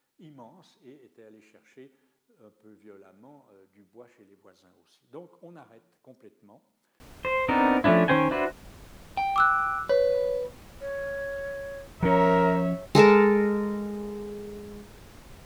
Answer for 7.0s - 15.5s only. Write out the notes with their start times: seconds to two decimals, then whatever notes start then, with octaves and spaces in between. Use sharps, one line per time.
7.25 C5
7.48 B3 C4 D4 D#4 A#4
7.84 F3 A3 C#4 D4 E4
8.08 D#3 C#4 C5 G5 G#5
8.31 D4 E4 F#4 B4 C5
9.17 G5
9.36 D6 E6 F#6
9.89 B4 C#5
10.81 C#5
12.03 F3 C#4 A#4 C#5 E5 A#5
12.95 G#3 A4 A#4 A5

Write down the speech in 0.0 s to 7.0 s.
immense et était allé chercher un peu violemment euh, du bois chez les voisins aussi. Donc on arrête complètement.